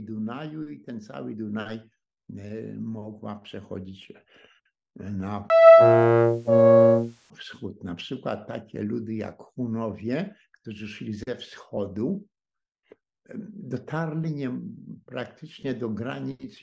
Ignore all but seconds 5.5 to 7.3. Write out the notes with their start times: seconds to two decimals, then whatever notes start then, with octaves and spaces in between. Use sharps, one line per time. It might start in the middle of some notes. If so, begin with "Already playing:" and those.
Already playing: E5
5.80 A#2
6.48 A#2 C#5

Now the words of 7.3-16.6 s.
wschód. Na przykład takie ludy jak Hunowie, którzy szli ze wschodu, dotarli nie, praktycznie do granic